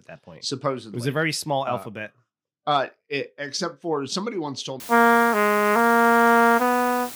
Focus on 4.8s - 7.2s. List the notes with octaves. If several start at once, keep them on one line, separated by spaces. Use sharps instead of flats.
A#3
G#3
A#3
B3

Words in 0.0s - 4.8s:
at that point. supposedly, It was a very small Uh, alphabet. uh, it, except for somebody once told